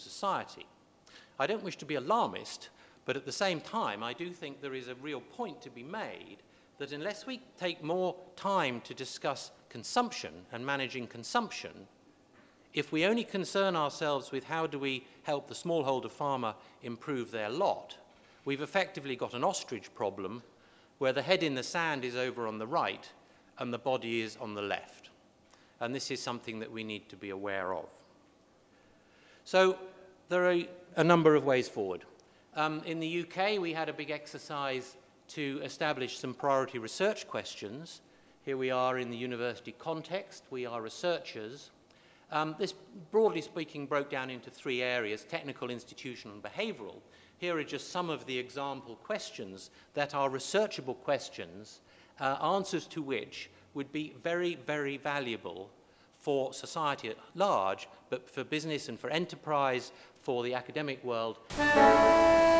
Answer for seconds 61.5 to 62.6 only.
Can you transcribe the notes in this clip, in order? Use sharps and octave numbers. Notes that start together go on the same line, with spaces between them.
D4
A3 C#4 E4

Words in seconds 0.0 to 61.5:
society. I don't wish to be alarmist, but at the same time, I do think there is a real point to be made that unless we take more time to discuss consumption and managing consumption, if we only concern ourselves with how do we help the smallholder farmer improve their lot, we've effectively got an ostrich problem where the head in the sand is over on the right and the body is on the left. And this is something that we need to be aware of. So there are a number of ways forward. Um, in the UK, we had a big exercise to establish some priority research questions. Here we are in the university context. We are researchers. Um, this, broadly speaking, broke down into three areas, technical, institutional, and behavioural. Here are just some of the example questions that are researchable questions, uh, answers to which would be very, very valuable for society at large, but for business and for enterprise, for the academic world,